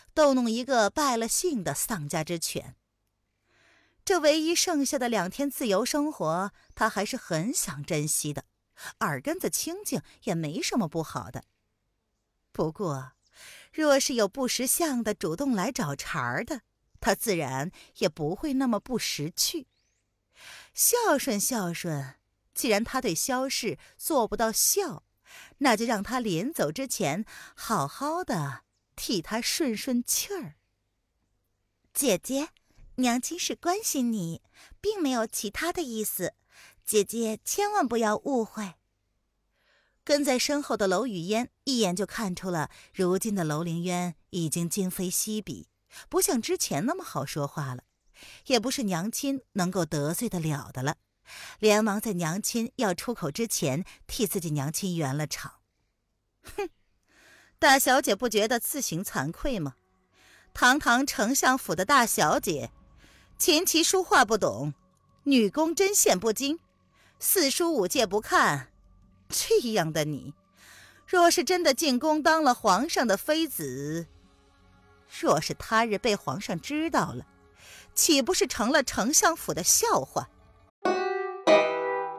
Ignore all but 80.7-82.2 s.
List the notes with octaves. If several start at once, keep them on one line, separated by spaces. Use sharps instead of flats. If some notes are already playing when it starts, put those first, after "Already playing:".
F#4 G4
E3 G4 B4 D#5 B5